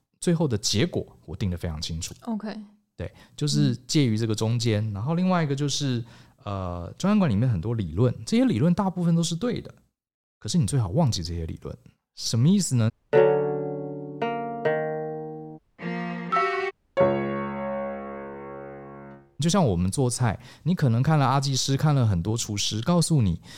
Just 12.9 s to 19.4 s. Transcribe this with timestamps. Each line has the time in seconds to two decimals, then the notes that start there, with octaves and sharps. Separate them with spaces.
13.13 D3 F#3 C#4
14.22 A#3
14.65 D#3
15.78 F3 A#3
16.32 F#4 G4 F5 E6
16.97 C#2 C#5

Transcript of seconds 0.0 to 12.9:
最后的结果我定得非常清楚。OK，对，就是介于这个中间。嗯、然后另外一个就是，呃，专案管里面很多理论，这些理论大部分都是对的，可是你最好忘记这些理论。什么意思呢？